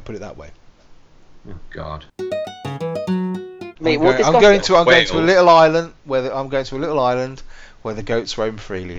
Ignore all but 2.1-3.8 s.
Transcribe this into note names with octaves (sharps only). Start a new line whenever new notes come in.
F#4
D#5
F#5
C#3
E3
D#5
F#3
F#4
F4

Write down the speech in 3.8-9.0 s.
Mate, I'm, we'll going, I'm going to I'm going to a little island where the, I'm going to a little island where the goats roam freely.